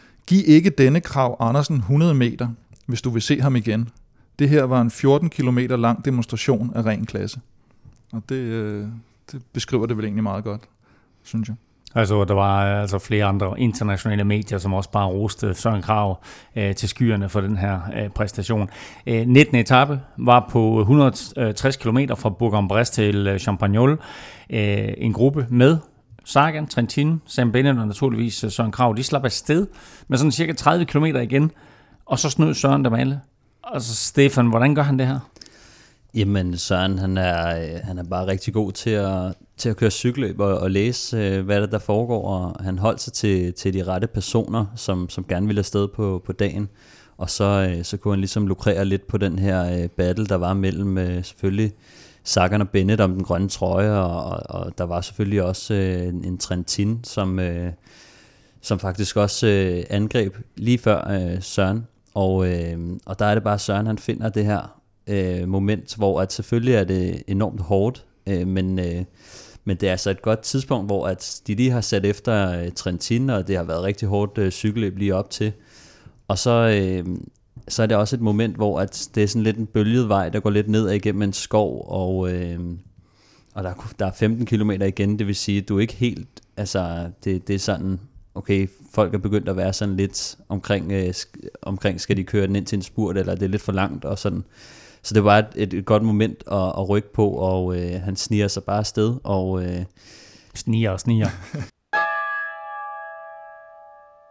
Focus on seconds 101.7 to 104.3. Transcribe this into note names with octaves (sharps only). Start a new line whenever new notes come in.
D5 E5 G#5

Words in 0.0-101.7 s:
Giv ikke denne krav Andersen 100 meter, hvis du vil se ham igen. Det her var en 14 km lang demonstration af ren klasse. Og det, øh, det beskriver det vel egentlig meget godt, synes jeg. Altså, der var øh, altså flere andre internationale medier, som også bare roste Søren Krav øh, til skyerne for den her øh, præstation. Øh, 19. etape var på 160 km fra Bourg-en-Bresse til øh, Champagnol. Øh, en gruppe med Sagan, Trentin, Sam Bennett og naturligvis øh, Søren Krav, de slap afsted med sådan cirka 30 km igen, og så snød Søren dem alle. Altså, Stefan, hvordan gør han det her? Jamen Søren, han er, øh, han er bare rigtig god til at, til at køre cykelløb og, og læse, øh, hvad der, der foregår, og han holdt sig til, til de rette personer, som, som gerne ville afsted på, på dagen. Og så, øh, så kunne han ligesom lukrere lidt på den her battle, der var mellem selvfølgelig Sagan og Bennett om den grønne trøje, og, og, og der var selvfølgelig også en, en Trentin, som, som faktisk også angreb lige før Søren. Og, og der er det bare Søren, han finder det her øh, moment, hvor at selvfølgelig er det enormt hårdt, øh, men, øh, men det er altså et godt tidspunkt, hvor at de lige har sat efter øh, Trentin, og det har været rigtig hårdt øh, cykelløb lige op til. Og så, øh, så er det også et moment, hvor at det er sådan lidt en bølget vej, der går lidt ned igennem en skov, og, øh, og der, der er 15 km igen, det vil sige, at du er ikke helt, altså det, det er sådan, okay, folk er begyndt at være sådan lidt omkring, øh, omkring skal de køre den ind til en spurt, eller det er lidt for langt, og sådan. Så det var et, et, et godt moment at, at rykke på, og øh, han sniger sig bare afsted, og... Øh, sniger og sniger.